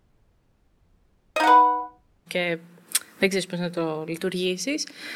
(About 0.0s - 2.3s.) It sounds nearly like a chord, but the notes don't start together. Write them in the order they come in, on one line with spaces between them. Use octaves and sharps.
D#5 D#4 F#5 B4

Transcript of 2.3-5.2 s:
και δεν ξέρεις πώς να το λειτουργήσεις.